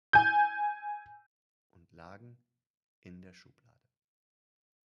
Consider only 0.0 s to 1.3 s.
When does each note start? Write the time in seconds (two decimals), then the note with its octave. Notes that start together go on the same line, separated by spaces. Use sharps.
0.13 G#5 G6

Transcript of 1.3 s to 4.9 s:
Und lagen in der Schublade.